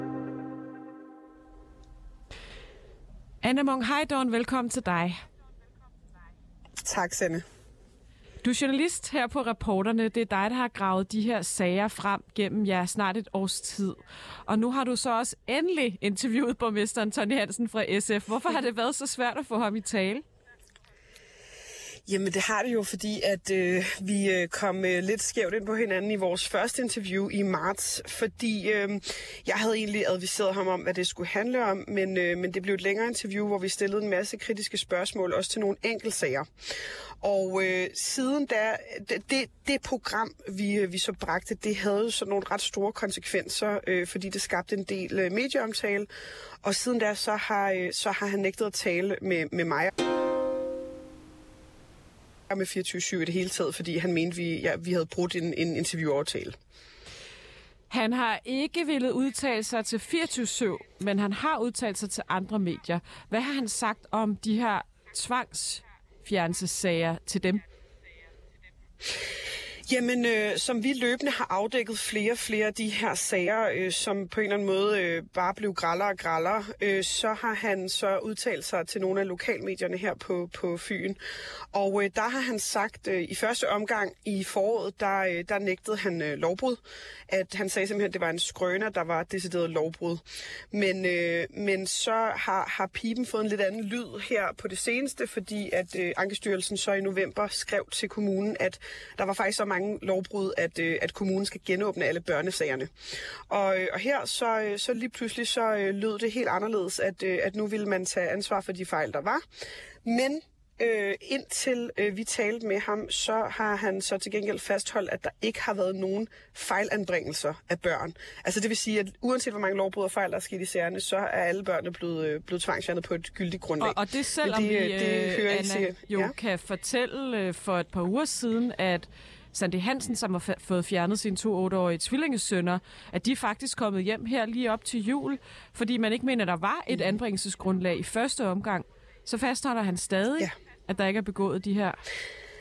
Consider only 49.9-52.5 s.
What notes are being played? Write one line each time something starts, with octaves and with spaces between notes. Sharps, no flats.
C4 D#4 F4 C5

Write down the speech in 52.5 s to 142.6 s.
og med 24 i det hele taget, fordi han mente, vi, ja, vi havde brudt en, en interviewaftale. Han har ikke ville udtale sig til 24 men han har udtalt sig til andre medier. Hvad har han sagt om de her tvangsfjernelsessager til dem? Jamen, øh, som vi løbende har afdækket flere og flere af de her sager, øh, som på en eller anden måde øh, bare blev grallere og grallere, øh, så har han så udtalt sig til nogle af lokalmedierne her på, på Fyn. Og øh, der har han sagt, øh, i første omgang i foråret, der, øh, der nægtede han øh, lovbrud. At han sagde simpelthen, at det var en skrøner, der var decideret lovbrud. Men, øh, men så har, har pipen fået en lidt anden lyd her på det seneste, fordi at øh, Ankestyrelsen så i november skrev til kommunen, at der var faktisk så mange mange lovbrud, at, øh, at kommunen skal genåbne alle børnesagerne. Og, øh, og her så, øh, så lige pludselig så øh, lød det helt anderledes, at, øh, at nu ville man tage ansvar for de fejl, der var. Men Øh, indtil øh, vi talte med ham, så har han så til gengæld fastholdt, at der ikke har været nogen fejlanbringelser af børn. Altså det vil sige, at uanset hvor mange lovbrud og fejl, der er sket i sagerne, så er alle børnene blevet, øh, blevet tvangsfjernet på et gyldigt grundlag. Og, og det selvom det, vi øh, det, hører Anna, jo ja? kan fortælle øh, for et par uger siden, at Sandy Hansen, som har fået fjernet sine to 8-årige tvillingesønner, at de er faktisk kommet hjem her lige op til jul, fordi man ikke mener, at der var et mm. anbringelsesgrundlag i første omgang. Så fastholder han stadig, ja. at der ikke er begået de her